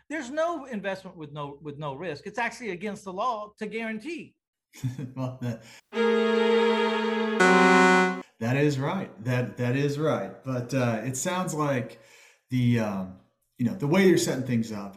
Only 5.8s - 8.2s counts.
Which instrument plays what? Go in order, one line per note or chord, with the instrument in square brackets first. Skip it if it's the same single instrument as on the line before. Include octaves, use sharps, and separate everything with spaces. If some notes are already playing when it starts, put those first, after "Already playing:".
[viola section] A3 G#4 A#4
[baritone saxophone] F#3 [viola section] G3 C4